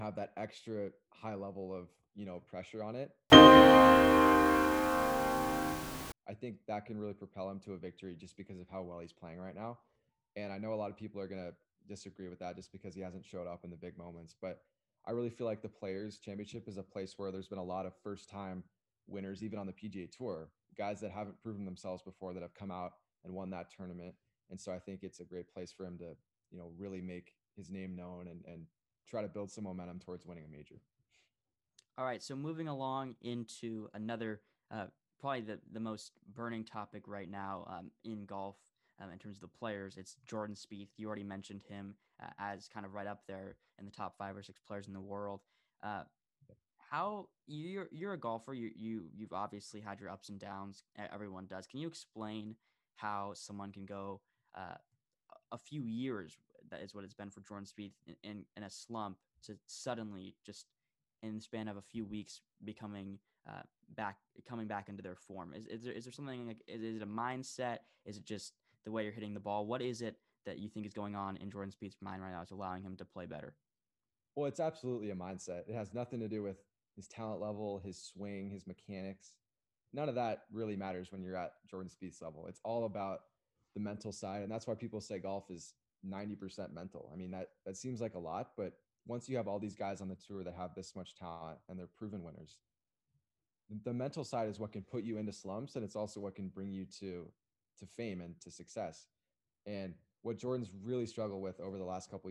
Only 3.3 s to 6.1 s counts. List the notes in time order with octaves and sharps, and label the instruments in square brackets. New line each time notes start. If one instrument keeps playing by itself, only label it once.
[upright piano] D#2 C4 D#5 C6 G7